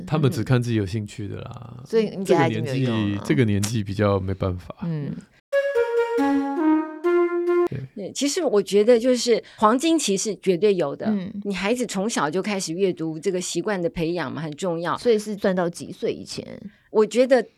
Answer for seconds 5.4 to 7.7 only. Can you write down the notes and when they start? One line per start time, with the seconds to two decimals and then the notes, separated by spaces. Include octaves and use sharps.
5.53 C#5
5.75 A#4
5.97 A#4
6.18 C#4
6.56 F4
6.60 D#4
7.04 F4
7.47 F4